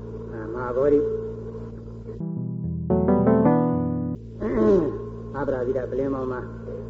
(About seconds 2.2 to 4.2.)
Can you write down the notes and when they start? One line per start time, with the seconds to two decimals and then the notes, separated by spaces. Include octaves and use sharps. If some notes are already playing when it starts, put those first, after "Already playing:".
Already playing: E3 G3
2.37 B2
2.64 E2
2.90 E2 F#3 A3
3.08 G3 B3
3.18 B2
3.27 A3 C4
3.45 E3 B3 D4
3.73 F#2